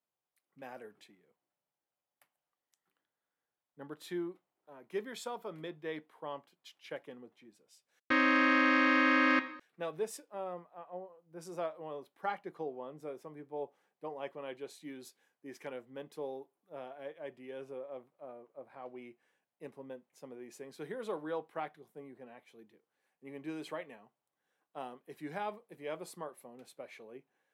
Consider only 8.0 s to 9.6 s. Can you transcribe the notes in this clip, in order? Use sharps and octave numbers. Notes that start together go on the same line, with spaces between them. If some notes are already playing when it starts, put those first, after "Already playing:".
C4 D#4 C#5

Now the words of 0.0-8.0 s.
mattered to you? Number two, uh, give yourself a midday prompt to check in with Jesus.